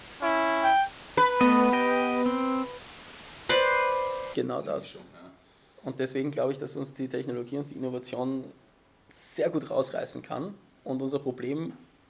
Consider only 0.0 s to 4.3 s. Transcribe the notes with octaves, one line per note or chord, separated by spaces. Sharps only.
C#4 E4
G5
B4
A3 B3 D#5
G4 D#5 G5
C4
B4 C5 D5 B5